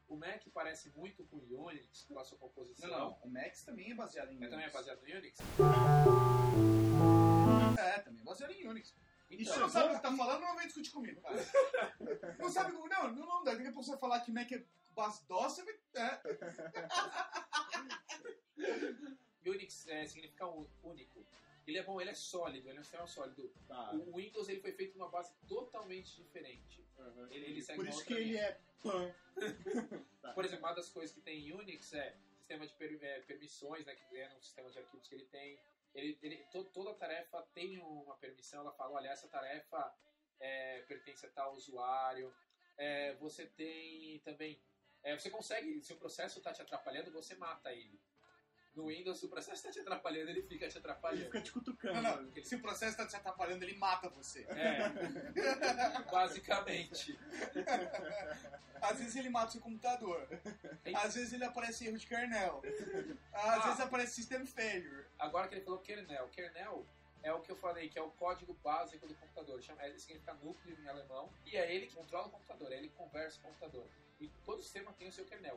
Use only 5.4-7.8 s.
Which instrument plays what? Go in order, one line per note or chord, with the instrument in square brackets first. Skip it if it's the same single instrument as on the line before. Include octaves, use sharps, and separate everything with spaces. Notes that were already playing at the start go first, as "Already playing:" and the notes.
[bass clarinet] D3 [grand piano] G4
[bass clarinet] B2
D3
[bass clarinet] B2 [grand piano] G4
[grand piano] A2
[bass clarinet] D3
[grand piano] A2 [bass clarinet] E3
[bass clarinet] A3 [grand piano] B3
[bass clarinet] A3